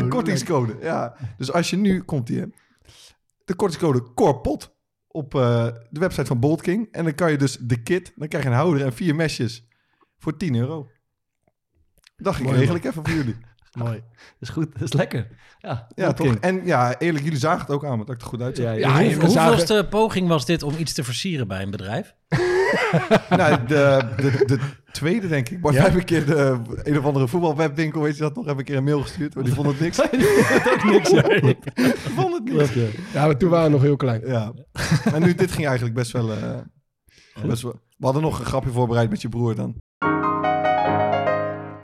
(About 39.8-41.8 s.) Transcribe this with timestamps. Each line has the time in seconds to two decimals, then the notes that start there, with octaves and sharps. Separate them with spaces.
40.02 F#2 D#3 G#3 D#4 C#6 F6
40.23 C6 D#6
40.43 D#5 F#5
40.64 D#5 F#5
40.78 G#5
40.85 G#2 D#3 G#3 C#4 D#5 F#5
40.99 D#5 F#5
41.12 C#5 F5
41.27 C5 D#5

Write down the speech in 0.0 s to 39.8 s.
Een kortingscode, ja. Dus als je nu komt hier, de kortingscode KORPOT op eh, de website van Bolt King. En dan kan je dus de kit, dan krijg je een houder en vier mesjes voor 10 euro. Dacht ik, regel ik even voor jullie. Mooi. Dat is goed, dat is lekker. Ja, Ja, toch? King. En ja, eerlijk, jullie zagen het ook aan, dat ik er goed uitzag. Ja, Ja, Ja, hoe- zagen- hoeveelste poging was dit om iets te versieren bij een bedrijf? nou, de, de, de tweede denk ik. Bart, Ja? hebben een keer de een of andere voetbalwebwinkel, weet je dat nog, hebben een keer een mail gestuurd, maar die vond het niks. ook niks, ja. Die vond het niks. Ja, maar toen waren we nog heel klein. Ja. Maar nu, dit ging eigenlijk best wel, eh, best wel... We hadden nog een grapje voorbereid met je broer dan.